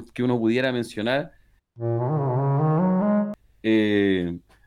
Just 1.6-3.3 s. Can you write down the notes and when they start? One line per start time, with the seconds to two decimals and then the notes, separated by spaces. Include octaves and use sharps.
1.79 A#2
2.00 B2
2.10 D#3
2.19 C#3
2.30 B2
2.40 C#3
2.60 D#3
2.81 F#3
3.01 G#3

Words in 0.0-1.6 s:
que, uno pudiera mencionar,